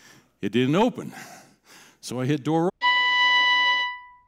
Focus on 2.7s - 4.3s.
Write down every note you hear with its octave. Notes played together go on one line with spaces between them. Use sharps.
B5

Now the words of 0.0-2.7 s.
it didn't open. So I hit door